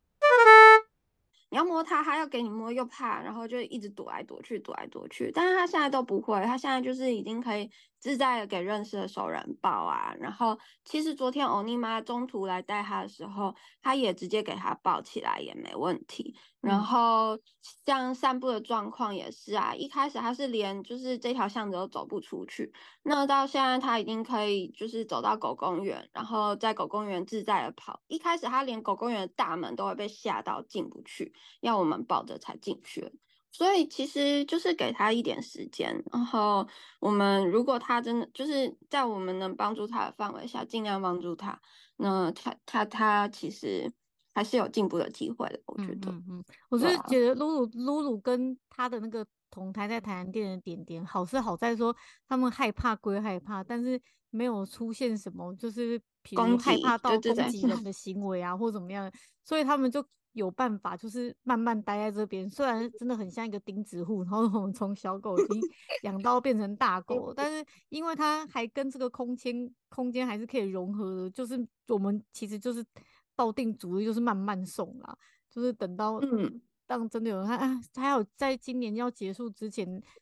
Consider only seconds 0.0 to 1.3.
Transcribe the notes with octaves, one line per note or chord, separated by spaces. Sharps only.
D5
B4
A#4
A4